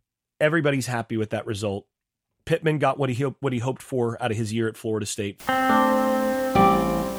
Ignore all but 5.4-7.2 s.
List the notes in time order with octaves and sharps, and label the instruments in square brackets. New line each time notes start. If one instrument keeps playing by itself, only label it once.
[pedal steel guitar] C4
[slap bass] A3 [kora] D4
[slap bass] A1 [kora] G3 D5